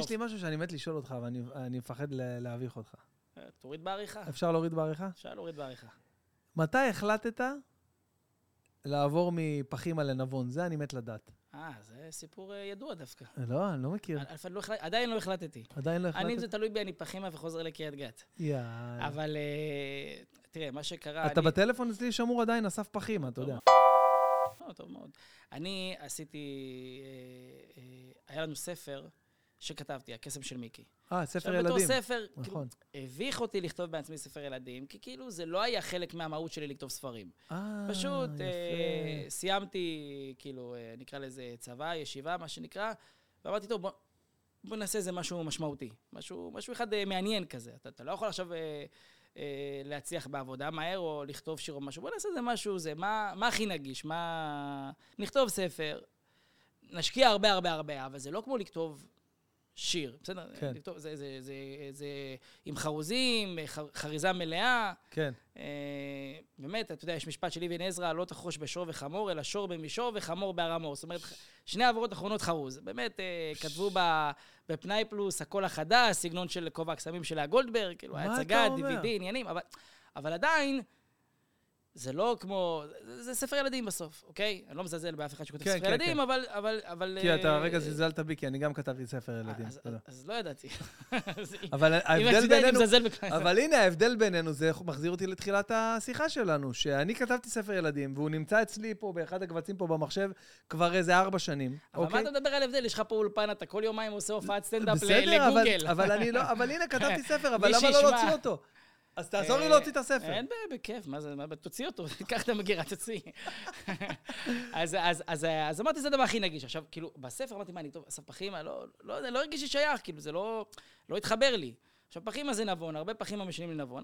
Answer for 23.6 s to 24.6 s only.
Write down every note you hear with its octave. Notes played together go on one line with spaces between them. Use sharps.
C5 E5 F#5 G5 B5 D6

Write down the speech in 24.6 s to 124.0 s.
מאוד, טוב מאוד. אני עשיתי... אה, היה לנו ספר שכתבתי, הקסם של מיקי. אה, ספר עכשיו, ילדים. בתור ספר, כאילו, נכון. הביך אותי לכתוב בעצמי ספר ילדים, כי כאילו זה לא היה חלק מהמהות שלי לכתוב ספרים. אה, פשוט אה, יפה. סיימתי, כאילו, אה, נקרא לזה צבא, ישיבה, מה שנקרא, ואמרתי, טוב, בוא, בוא נעשה איזה משהו משמעותי. משהו, משהו אחד אה, מעניין כזה. אתה, אתה לא יכול עכשיו אה, אה, להצליח בעבודה מהר או לכתוב שיר או משהו. בוא נעשה איזה משהו, זה, מה, מה הכי נגיש? מה... נכתוב ספר, נשקיע הרבה הרבה הרבה, אבל זה לא כמו לכתוב שיר, בסדר? כן. לכתוב, זה, זה, זה, זה עם חרוזים, ח- חריזה מלאה. כן. אה, באמת, אתה יודע, יש משפט של אבן עזרא, לא תחרוש בשור וחמור, אלא שור במישור וחמור בהרמור. זאת אומרת, שני עברות אחרונות חרוז. באמת, אה, כתבו ב- בפנאי פלוס, הקול החדש, סגנון של כובע הקסמים של לאה גולדברג, כאילו, מה אתה הצגה, אומר? DVD, עניינים, אבל, אבל עדיין, זה לא כמו... זה, זה ספר ילדים בסוף, אוקיי? אני לא מזלזל באף אחד שכותב כן, ספר כן, ילדים, כן. אבל... אבל, אבל כי אתה אה, רגע זלזלת בי, כי אני גם כתבתי ספר ילדים. אז, לא ידעתי. אבל ההבדל בינינו... אבל הנה, ההבדל בינינו, זה מחזיר אותי לתחילת השיחה שלנו, שאני כתבתי ספר ילדים, והוא נמצא אצלי פה, באחד הקבצים פה במחשב, כבר איזה ארבע שנים, אבל מה אוקיי? אתה מדבר על הבדל? יש לך פה אולפן, אתה כל יומיים עושה הופעת סטנדאפ בסדר, אבל- לגוגל. אבל אני לא, אבל הנה, כתבתי ספר, אבל למה לא. להוציא אותו? אז תעזור לי להוציא את הספר. אין בעיה, בכיף, מה זה, תוציא אותו, קח את המגירה, תוציא. אז, אמרתי, זה הדבר הכי נגיש. עכשיו, כאילו, בספר אמרתי, מה, אני טוב, אסף פחימה, לא, לא לא הרגישי שייך, כאילו, זה לא, לא התחבר לי. עכשיו, פחימה זה נבון, הרבה פחימה משנים לנבון.